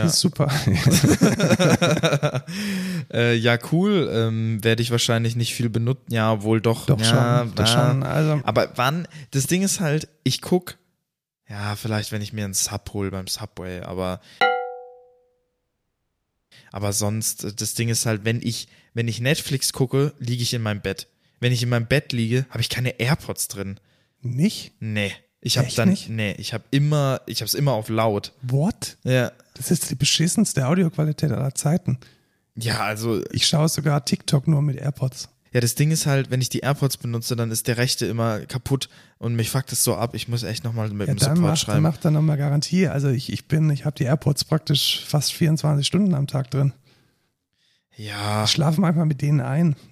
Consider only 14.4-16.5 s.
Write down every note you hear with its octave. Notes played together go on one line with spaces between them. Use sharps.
B4 F#5 G5 F6 C7